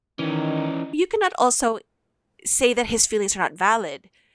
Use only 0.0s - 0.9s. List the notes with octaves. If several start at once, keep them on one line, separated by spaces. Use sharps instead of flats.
D#3 E3 C#4 D#4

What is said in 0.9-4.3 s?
You cannot also say that his feelings are not valid.